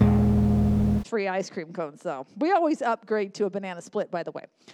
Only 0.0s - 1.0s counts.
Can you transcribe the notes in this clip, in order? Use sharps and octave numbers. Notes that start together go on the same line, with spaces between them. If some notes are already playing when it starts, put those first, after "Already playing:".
D#2 A#2 G#3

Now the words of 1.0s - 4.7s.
free ice cream cones, though. We always upgrade to a banana split, by the way.